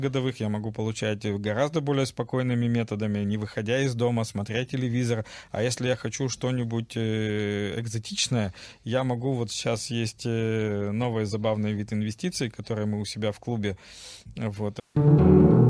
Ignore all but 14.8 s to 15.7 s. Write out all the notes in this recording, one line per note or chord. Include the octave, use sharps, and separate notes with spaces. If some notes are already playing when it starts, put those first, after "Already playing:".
D3
E3
E2 D3 F#3
E3 A3
B2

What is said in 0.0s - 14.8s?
годовых я могу получать гораздо более спокойными методами, не выходя из дома, смотря телевизор. А если я хочу что-нибудь э, экзотичное, я могу, вот сейчас есть э, новый забавный вид инвестиций, который мы у себя в клубе, вот,